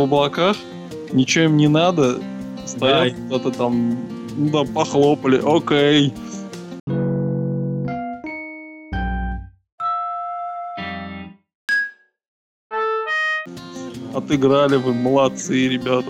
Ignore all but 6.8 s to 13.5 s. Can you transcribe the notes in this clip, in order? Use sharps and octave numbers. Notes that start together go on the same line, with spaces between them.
C#3 F#3 A#3 E4 B4
B3 F5
D#4 C#7
A#1 F#2 G5 G6
F5 E6
F2 G3 D#4
G#6
A4
D#5